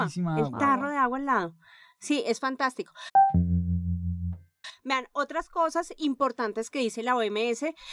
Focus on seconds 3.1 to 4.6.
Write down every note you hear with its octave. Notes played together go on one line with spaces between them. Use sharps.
G5
F2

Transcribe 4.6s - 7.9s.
Vean, otras cosas importantes que dice la OMS,